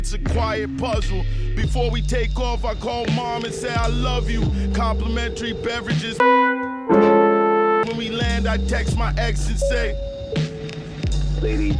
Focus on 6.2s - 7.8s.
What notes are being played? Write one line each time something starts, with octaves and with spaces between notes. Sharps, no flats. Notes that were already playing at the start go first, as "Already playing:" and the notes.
Already playing: C4 B4
F3 G#3 C#4 A4